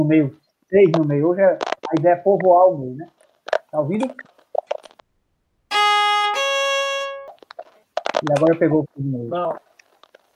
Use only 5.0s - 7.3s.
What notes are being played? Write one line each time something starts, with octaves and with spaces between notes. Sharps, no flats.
G#4
C#5